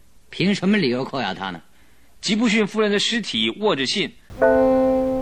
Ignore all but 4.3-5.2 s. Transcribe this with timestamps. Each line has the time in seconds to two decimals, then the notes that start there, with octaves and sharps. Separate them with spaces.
4.42 C4 A4 C5 E5 A5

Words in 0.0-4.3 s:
凭什么理由扣押她呢？吉布逊夫人的尸体握着信，